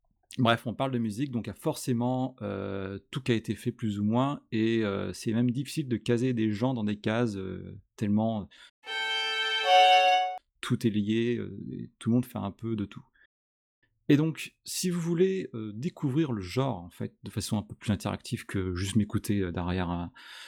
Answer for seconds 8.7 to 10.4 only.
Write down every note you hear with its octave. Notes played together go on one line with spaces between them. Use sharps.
A4 G5
C#5 F#5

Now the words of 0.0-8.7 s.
Bref, on parle de musique, donc il y a forcément euh, tout qui a été fait plus ou moins, et c'est même difficile de caser des gens dans des cases, tellement